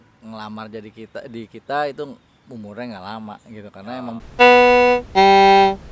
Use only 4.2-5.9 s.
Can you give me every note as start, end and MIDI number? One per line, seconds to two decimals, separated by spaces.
4.40 4.95 59
5.16 5.69 55